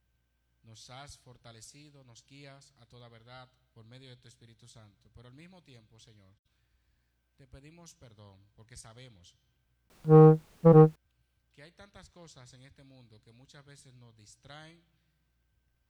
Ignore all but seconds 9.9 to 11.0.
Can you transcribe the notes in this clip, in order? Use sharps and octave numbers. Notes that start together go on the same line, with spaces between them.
D#3
E3
D#3